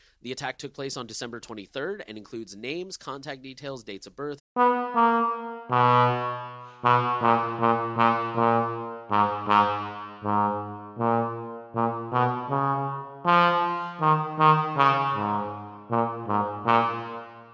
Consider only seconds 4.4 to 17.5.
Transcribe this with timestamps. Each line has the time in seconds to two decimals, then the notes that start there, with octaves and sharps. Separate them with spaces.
4.57 B3
4.96 A#3
5.71 B2
6.85 B2
7.21 A#2
7.60 A#2
7.98 A#2
8.36 A#2
9.10 G#2
9.49 G#2
10.24 G#2
10.99 A#2
11.75 A#2
12.13 B2
12.50 C#3
13.26 F3
14.01 D#3
14.39 D#3
14.77 C#3
15.15 G#2
15.91 A#2
16.28 G#2
16.66 A#2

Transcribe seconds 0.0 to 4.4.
The attack took place on December 23rd and includes names, contact details, dates of birth,